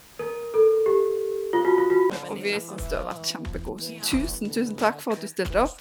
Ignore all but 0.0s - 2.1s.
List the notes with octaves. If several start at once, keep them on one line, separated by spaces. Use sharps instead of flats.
A#4
A4
G4
F4
F#4
F4
F#4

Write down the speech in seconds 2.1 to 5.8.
Og vi syns du har vært kjempegod. Så tusen, tusen takk for at du stilte opp.